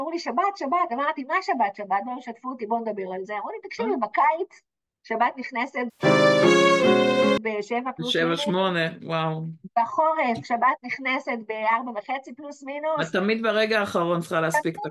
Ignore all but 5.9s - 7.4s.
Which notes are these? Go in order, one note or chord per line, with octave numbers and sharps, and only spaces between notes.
C3 D#3 G#3 C4 E4 D5
F3 G#3 C#4 F4 G#4 C#5
B2 G#3 C#4 F#4 C5
G#3 C#4